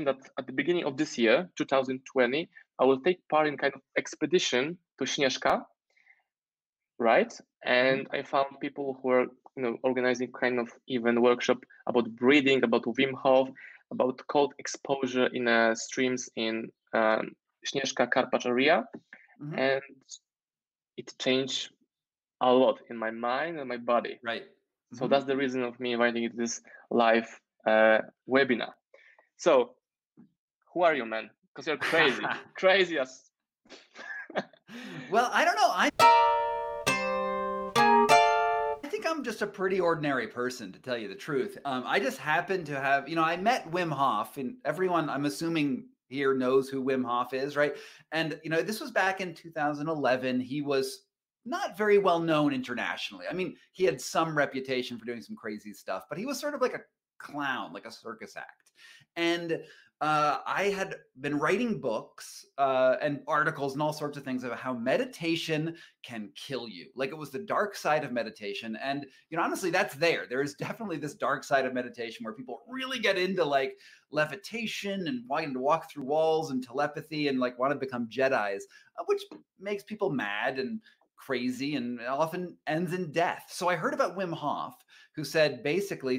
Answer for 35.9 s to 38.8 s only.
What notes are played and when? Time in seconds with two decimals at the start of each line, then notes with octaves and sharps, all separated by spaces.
36.00 A#4 D5 E5
36.87 G3 C5
37.76 A#3 G#4
38.09 A4 D5 F5